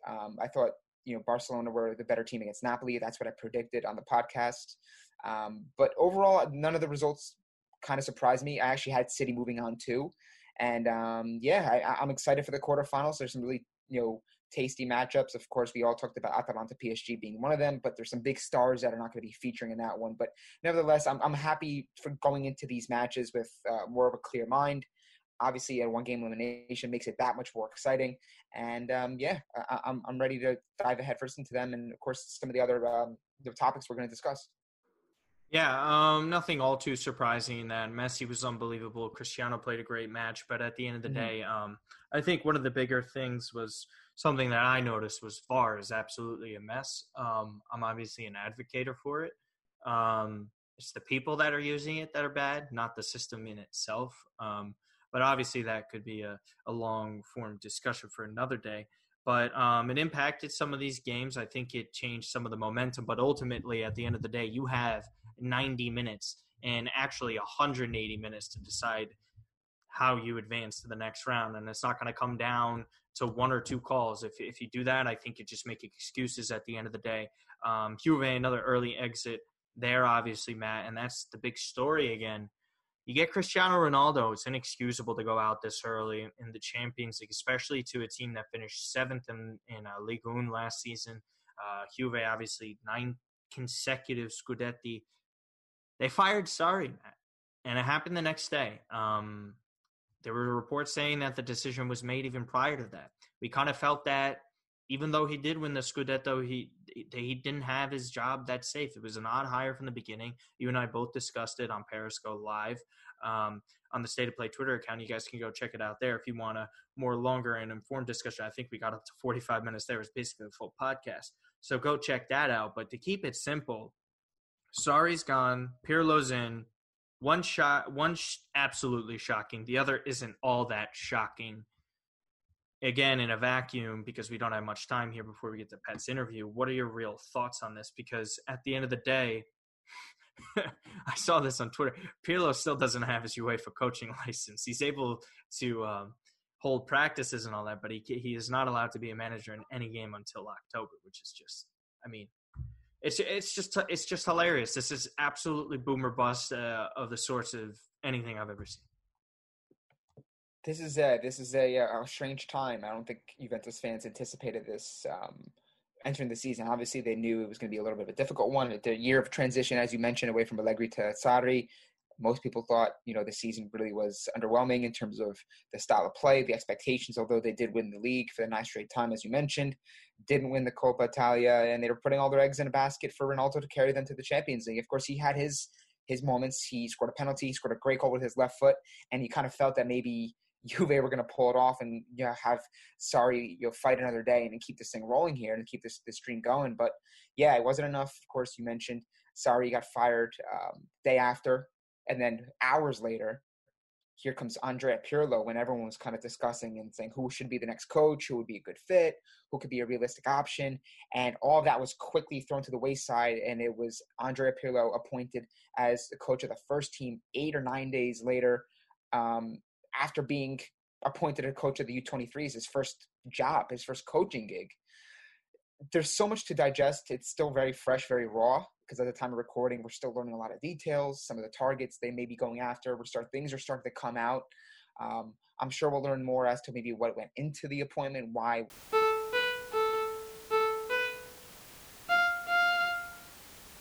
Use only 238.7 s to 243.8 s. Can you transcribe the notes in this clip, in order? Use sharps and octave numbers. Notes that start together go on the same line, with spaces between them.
A4
B4
A4
A4
B4
F5
F5